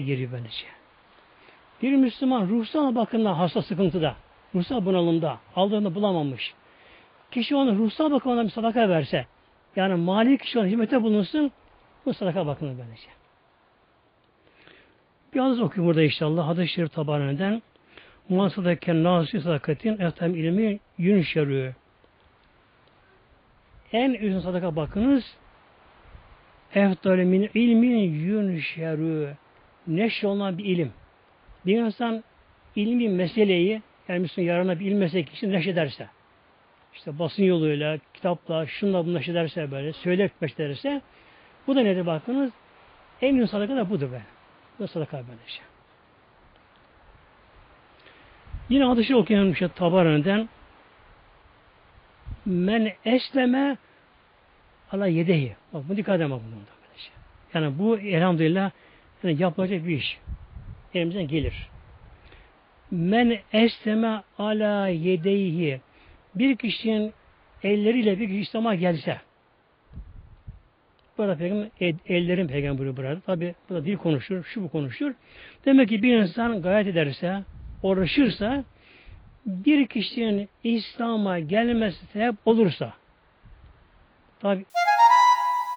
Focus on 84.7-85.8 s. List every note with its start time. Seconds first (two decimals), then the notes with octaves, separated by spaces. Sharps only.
84.75 F5
84.86 G#5
84.98 A#5
85.09 B5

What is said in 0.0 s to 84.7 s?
giriyor böylece. Bir Müslüman ruhsal bakımdan hasta sıkıntıda, ruhsal bunalımda, aldığını bulamamış. Kişi onu ruhsal bakımdan bir sadaka verse, yani mali kişi ona hizmete bulunsun, bu sadaka bakımı böylece. Hadis okuyayım burada inşallah. Hadis-i Şerif tabanından Muhasadake nasi sadakatin eftem ilmi yünşerü. En üstün sadaka bakınız. Eftalü min ilmin yünşerü. Neşr olan bir ilim. Bir insan ilmi meseleyi yani Müslüman yarına bir ilim meselesi kişi neşrederse işte basın yoluyla, kitapla, şunla bunu neşrederse böyle, söyler neşrederse bu da nedir bakınız? En büyük sadaka da budur be. Bu sadaka böyle şey. Yine hadisi okuyalım işte Tabarani'den men esleme ala yedehi. Bak bu dikkat edin bak bunun şey. Yani bu elhamdülillah yani yapılacak bir iş. Elimizden gelir. Men esleme ala yedeyhi. Bir kişinin elleriyle bir kişi İslam'a gelse Burada peygamber ellerin peygamberi burada. Tabi burada dil konuşur, şu bu konuşur. Demek ki bir insan gayet ederse, uğraşırsa bir kişinin İslam'a gelmesi sebep olursa tabi